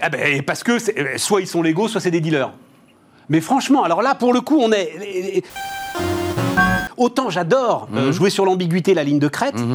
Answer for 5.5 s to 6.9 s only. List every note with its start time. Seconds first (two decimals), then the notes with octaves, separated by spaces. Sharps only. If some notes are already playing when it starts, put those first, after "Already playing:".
5.56 G5
5.95 F#2 D#4 F4
6.37 A#2 E3 F#3 C#4
6.57 G#1 A2 F#3 F#5 C#6 G6 G#6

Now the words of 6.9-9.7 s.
Autant j'adore euh, Mhm. jouer sur l'ambiguïté, la ligne de crête,